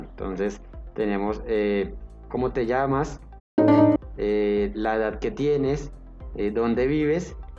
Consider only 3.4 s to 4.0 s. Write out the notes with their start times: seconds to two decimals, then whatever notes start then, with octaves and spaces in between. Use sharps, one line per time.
3.58 A2 D#4
3.68 D4
3.77 D#4